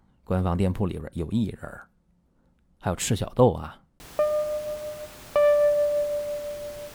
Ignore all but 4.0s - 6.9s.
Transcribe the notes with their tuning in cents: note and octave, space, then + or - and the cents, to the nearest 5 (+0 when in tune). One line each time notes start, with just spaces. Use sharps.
D5 +45
D5 +0